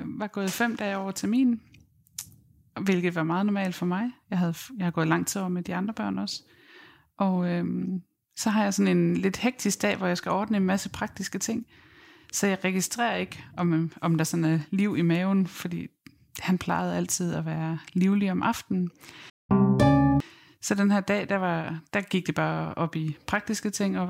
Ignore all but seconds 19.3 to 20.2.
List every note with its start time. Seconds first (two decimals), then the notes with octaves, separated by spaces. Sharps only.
19.51 C3 G3 G#3
19.80 D2 C#3 C#4 D5 G#5